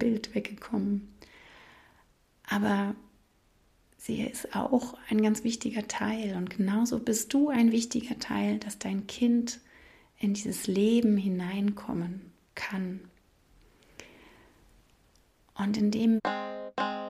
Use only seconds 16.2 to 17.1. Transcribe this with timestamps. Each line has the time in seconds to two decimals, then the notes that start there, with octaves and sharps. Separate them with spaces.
16.25 G#3 C4
16.78 G#3 C4